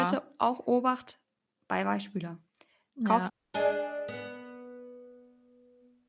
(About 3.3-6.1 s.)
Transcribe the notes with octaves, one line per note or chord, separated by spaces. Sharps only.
D4 G#4 D#5
B3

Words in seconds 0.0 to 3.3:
Leute, auch Obacht bei Weichspüler. Kauft ja.